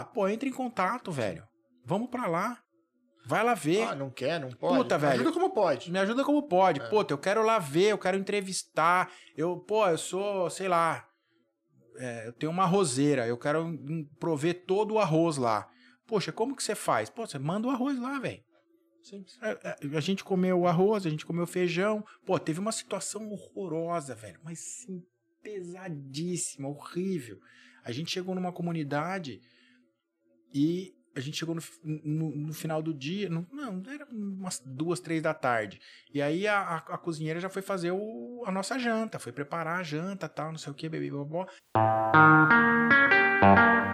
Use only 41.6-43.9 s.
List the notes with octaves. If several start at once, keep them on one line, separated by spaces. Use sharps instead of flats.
A2
D#3
A#3
C#4
G4
G2
A#3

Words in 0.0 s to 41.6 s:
Pô, entre em contato, velho. Vamos para lá. Vai lá ver. Ah, não quer, não pode. Puta, velho. Ajuda como pode. Me ajuda como pode. É. Pô, eu quero lá ver, eu quero entrevistar. Eu, pô, eu sou, sei lá, é, eu tenho uma arrozeira, eu quero hum, prover todo o arroz lá. Poxa, como que você faz? Pô, você manda o arroz lá, velho. Simples. É, é, A gente comeu o arroz, a gente comeu feijão. Pô, teve uma situação horrorosa, velho. Mas sim, pesadíssima, horrível. A gente chegou numa comunidade e a gente chegou no, no- no final do dia. no- não, era umas duas, três da tarde. E aí a, a- a cozinheira já foi fazer o- a nossa janta, foi preparar a janta tal, não sei o que, bebê, bobó.